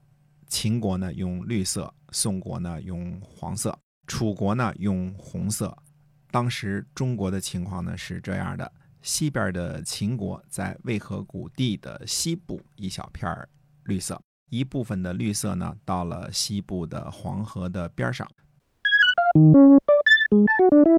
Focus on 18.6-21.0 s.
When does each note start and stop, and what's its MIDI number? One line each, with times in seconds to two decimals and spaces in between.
18.85 19.02 92
19.03 19.13 90
19.18 19.31 77
19.35 19.53 51
19.54 19.78 61
19.88 20.01 74
20.06 20.26 93
20.32 20.46 56
20.48 20.59 81
20.59 20.69 66
20.72 20.83 62
20.86 20.97 64